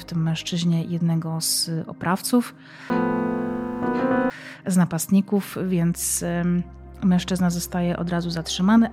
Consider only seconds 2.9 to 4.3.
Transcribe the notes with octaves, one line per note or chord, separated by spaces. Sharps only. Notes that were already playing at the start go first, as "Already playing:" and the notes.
Already playing: A2 F3 A3 B3
D#3 F#3 A#3 B3
C4
B3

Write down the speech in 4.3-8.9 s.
z napastników, więc mężczyzna zostaje od razu zatrzymany,